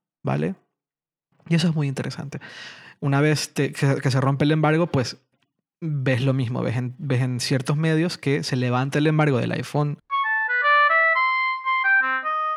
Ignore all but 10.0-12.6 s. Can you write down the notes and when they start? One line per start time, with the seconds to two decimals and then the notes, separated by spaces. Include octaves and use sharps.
10.12 C#6
10.24 A5
10.49 B4
10.63 D5
10.90 E5
11.16 C6
11.66 C6
11.84 G5
12.02 C4
12.25 D#5